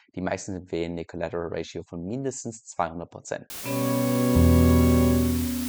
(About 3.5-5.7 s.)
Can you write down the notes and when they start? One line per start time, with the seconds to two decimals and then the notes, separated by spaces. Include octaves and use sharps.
3.66 B2 G3 B3 C#4 C#5
4.35 E2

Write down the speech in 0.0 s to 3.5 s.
Die meisten empfehlen eine Collateral Ratio von mindestens 200%.